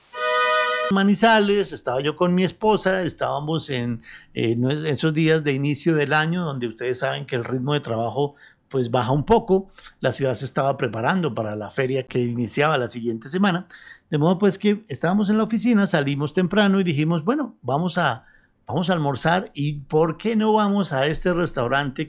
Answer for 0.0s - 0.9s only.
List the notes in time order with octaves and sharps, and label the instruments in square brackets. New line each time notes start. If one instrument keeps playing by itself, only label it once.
[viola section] B4 D#5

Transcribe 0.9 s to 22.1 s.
Manizales, estaba yo con mi esposa, estábamos en, esos días de inicio del año donde ustedes saben que el ritmo de trabajo pues baja un poco, la ciudad se estaba preparando para la feria que iniciaba la siguiente semana, de modo pues que estábamos en la oficina, salimos temprano y dijimos, bueno, vamos a vamos a almorzar y ¿por qué no vamos a este restaurante